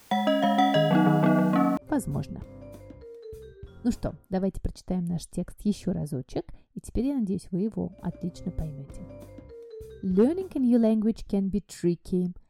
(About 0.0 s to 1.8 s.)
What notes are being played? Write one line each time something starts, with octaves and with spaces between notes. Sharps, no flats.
G#3 F#5
C#4 D#5
G#3 F5
C#4 F#5
D#3 D#5
F#3 B3 D#4
D#3
F#3 B3 D#4
F#3
A#3 C#4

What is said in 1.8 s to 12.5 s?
Возможно. Ну что, давайте прочитаем наш текст еще разочек, и теперь, я надеюсь, вы его отлично поймете. Learning a new language can be tricky,